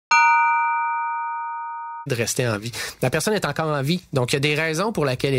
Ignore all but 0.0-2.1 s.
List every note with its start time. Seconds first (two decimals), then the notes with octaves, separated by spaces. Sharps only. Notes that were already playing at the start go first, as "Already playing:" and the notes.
0.11 A#5 D#6 F#6 D7